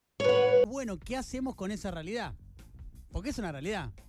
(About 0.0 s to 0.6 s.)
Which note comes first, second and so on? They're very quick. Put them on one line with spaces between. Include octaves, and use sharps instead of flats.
C#5 B4 F#5